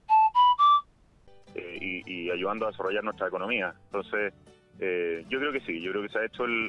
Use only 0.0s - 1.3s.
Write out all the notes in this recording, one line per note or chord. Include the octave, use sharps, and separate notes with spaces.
A5
B5
D6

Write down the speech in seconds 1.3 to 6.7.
Eh, y, ayudando a desarrollar nuestra economía. Entonces, eh, yo creo que sí, yo creo que se ha hecho